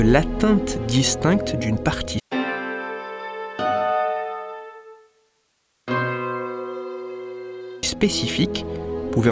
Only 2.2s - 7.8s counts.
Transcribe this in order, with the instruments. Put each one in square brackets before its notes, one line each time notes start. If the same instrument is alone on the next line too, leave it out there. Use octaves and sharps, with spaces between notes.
[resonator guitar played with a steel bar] G3 C4 F4 [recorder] A4
[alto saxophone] D#5 [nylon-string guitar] F#5
[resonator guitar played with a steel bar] B2 C5